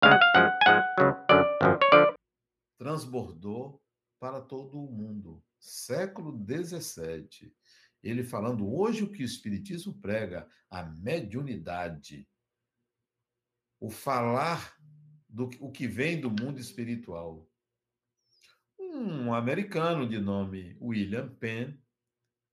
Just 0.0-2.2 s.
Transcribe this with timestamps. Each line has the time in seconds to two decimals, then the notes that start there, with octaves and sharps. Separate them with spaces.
0.02 D2 C#3 G#3 F5
0.11 F#5
0.21 F5
0.34 F#2 F3 G#3 F#5
0.61 G#5
0.66 G#2 F3 G#3 F#5
0.98 C#2 C#3 F#3
1.29 F#2 D3 F#3 D5
1.61 G#1 F#2 F3
1.82 C#5
1.92 D3 F3 D5